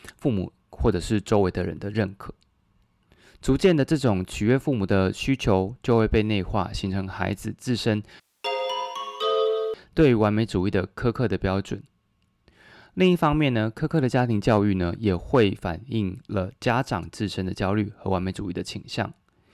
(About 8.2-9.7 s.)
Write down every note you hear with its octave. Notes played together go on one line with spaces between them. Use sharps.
G#4 C5 F5 A#5
B5
C#6
A4 C5 E5 D#6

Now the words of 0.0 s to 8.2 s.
父母或者是周围的人的认可。逐渐的，这种取悦父母的需求就会被内化，形成孩子自身